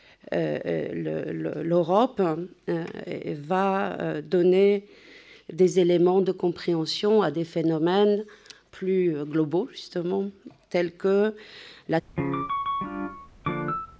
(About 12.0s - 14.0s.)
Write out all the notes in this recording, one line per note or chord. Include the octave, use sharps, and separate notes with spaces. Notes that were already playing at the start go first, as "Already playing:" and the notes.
C#3 F3
D6
C#6
C#6
G3 D4 F4
D3 F3 A#3 D4 D6
E6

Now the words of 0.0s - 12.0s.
l'Europe va donner des éléments de compréhension à des phénomènes plus globaux, justement, tels que la